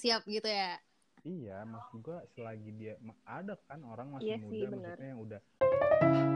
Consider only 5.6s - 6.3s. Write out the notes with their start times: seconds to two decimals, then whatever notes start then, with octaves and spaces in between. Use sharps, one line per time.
5.61 C5
5.72 C#5
5.81 D5
5.91 D#5
6.01 C#3 E4 E5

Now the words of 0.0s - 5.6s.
siap gitu ya? Iya, maksud gue selagi dia ada kan orang masih Iya muda, sih, maksudnya yang udah